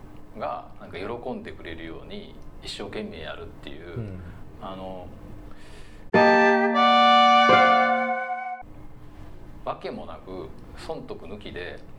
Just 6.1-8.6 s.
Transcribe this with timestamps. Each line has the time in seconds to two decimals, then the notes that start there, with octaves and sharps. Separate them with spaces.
6.14 A#3 G4 D#5 A5
6.75 D5 F#5
7.49 C5 F5